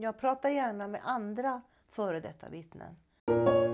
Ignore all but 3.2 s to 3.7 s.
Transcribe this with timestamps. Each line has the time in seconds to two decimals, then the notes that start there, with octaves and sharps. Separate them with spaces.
3.28 A#2 A#4
3.46 C#5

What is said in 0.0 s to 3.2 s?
Jag pratar gärna med andra före detta vittnen.